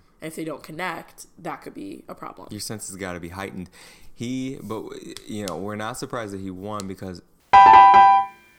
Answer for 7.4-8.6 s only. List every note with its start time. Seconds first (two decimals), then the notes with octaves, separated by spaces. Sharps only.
7.53 G5 B5
7.66 A5
7.73 G5 B5
7.94 G5 B5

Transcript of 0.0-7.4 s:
And if they don't connect, that could be a problem. Your senses got to be heightened. He, but you know, we're not surprised that he won because